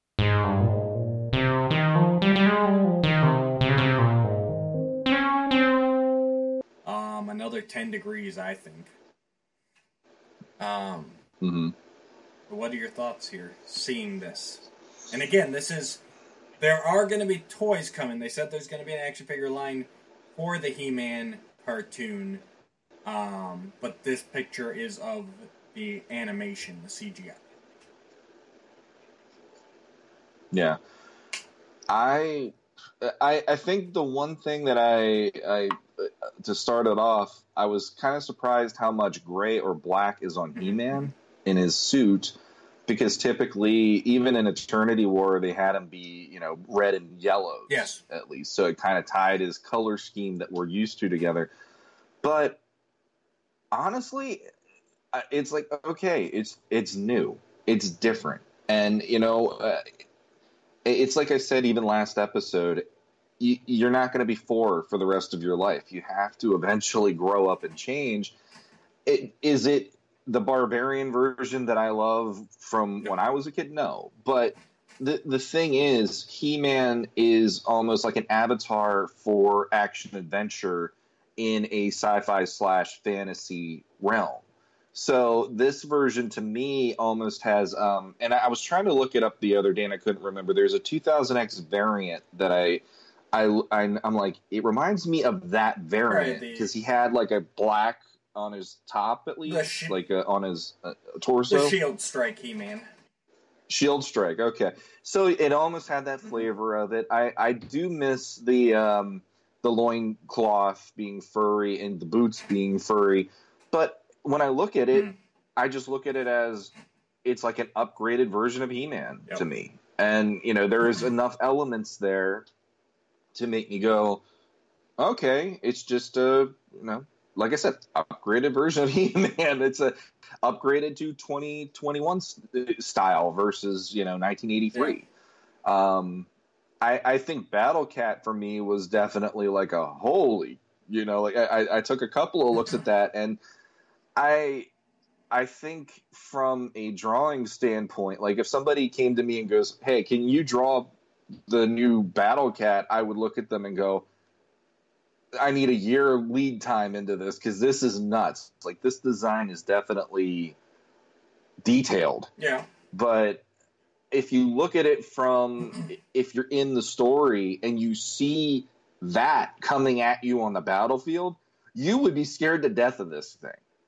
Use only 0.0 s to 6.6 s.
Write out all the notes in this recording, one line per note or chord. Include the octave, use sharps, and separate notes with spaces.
G#2
G2
A#2
G#2
A#2
C3
D#3
F3
G3
G3
G#3
G3
F3
D#3
C3
C3
C#3
C3
A#2
G#2
D#3
C4
C4
C#4
C4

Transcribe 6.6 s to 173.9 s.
Um, another 10 degrees, I think. Um, mm-hmm. what are your thoughts here, seeing this? And again, this is. There are going to be toys coming. They said there's going to be an action figure line for the He Man cartoon. Um, but this picture is of the animation, the CGI. Yeah, I, I, I think the one thing that I, I, to start it off, I was kind of surprised how much gray or black is on He-Man in his suit, because typically, even in Eternity War, they had him be, you know, red and yellow. Yes. at least, so it kind of tied his color scheme that we're used to together. But honestly, it's like okay, it's it's new, it's different, and you know, uh, it's like I said even last episode. You, you're not going to be four for the rest of your life. You have to eventually grow up and change. It, is it the barbarian version that I love from when I was a kid? No, but the the thing is, He Man is almost like an avatar for action adventure in a sci-fi slash fantasy realm. So this version to me almost has, um, and I, was trying to look it up the other day and I couldn't remember. There's a 2000X variant that I, I, I am like, it reminds me of that variant because he had like a black on his top at least, sh- like uh, on his uh, torso. The Shield Strike He Man. Shield Strike. Okay, so it almost had that flavor of it. I I do miss the um the loin cloth being furry and the boots being furry, but when I look at it, Mm. I just look at it as it's like an upgraded version of He-Man Yep. to me, and you know there is enough elements there to make me go, okay, it's just a you know. Like I said, upgraded version of He-Man. It's a upgraded to 2021 style versus you know 1983. Um, I, I think Battle Cat for me was definitely like a holy, you know, like I, I- I took a couple of looks at that and I I think from a drawing standpoint, like if somebody came to me and goes, "Hey, can you draw the new Battle Cat?" I would look at them and go, "I need a year lead time into this because this is nuts. Like this design is definitely detailed." Yeah. but if you look at it from if you're in the story and you see that coming at you on the battlefield you would be scared to death of this thing